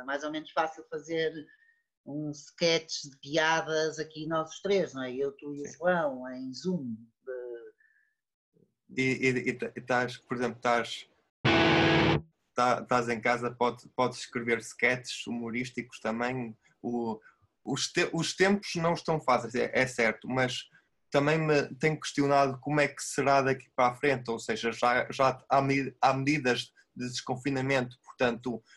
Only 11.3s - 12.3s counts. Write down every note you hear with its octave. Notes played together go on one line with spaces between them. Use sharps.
D2 E3